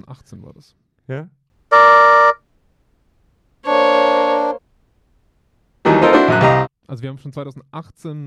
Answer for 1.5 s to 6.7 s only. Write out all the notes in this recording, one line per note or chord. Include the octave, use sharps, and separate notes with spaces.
A#4 D5
A#3 D4 C5 C#5
D#2 D#3 E3 F#3 G3
C4 D#4 F4 A4 A#4 C5
D4 E4 F#4 C5
A#1 F#2 F#6
C2 G4 D#5 F5 A#5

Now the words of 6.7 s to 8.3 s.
Also wir haben schon 2018